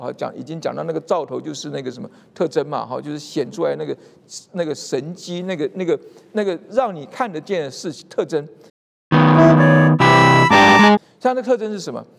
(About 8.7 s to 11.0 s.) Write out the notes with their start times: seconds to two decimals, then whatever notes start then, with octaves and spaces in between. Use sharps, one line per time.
9.12 D#3 B3
9.37 E4
9.59 C#5 D5
10.00 C3 E3 G4 B5 E6
10.50 G#2 D4 G4 A5 A#5 D6
10.79 G#3 G#4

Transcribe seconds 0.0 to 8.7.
哈，讲已经讲到那个兆头，就是那个什么特征嘛？哈，就是显出来那个那个神机，那个那个那个让你看得见的事情特征。